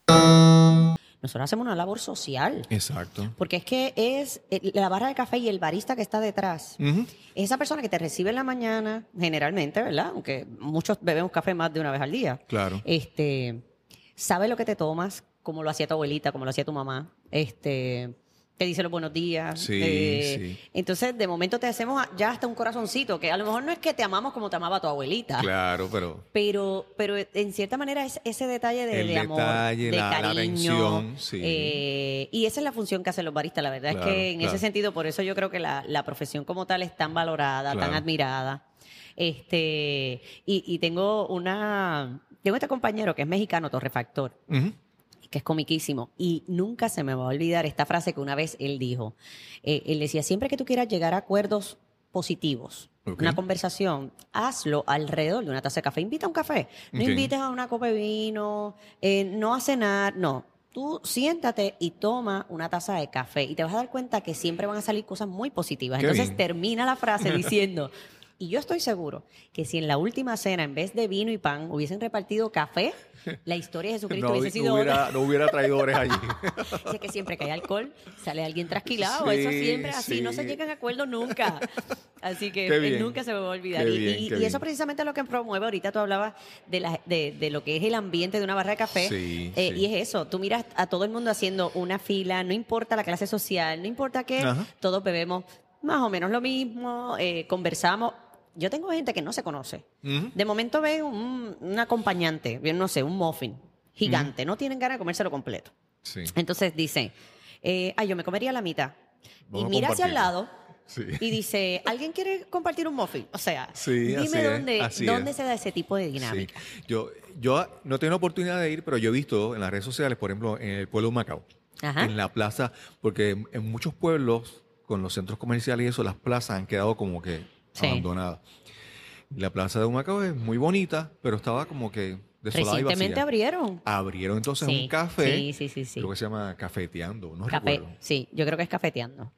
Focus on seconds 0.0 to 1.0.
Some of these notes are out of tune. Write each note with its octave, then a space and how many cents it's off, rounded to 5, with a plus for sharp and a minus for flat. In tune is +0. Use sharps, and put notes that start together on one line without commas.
E3 -20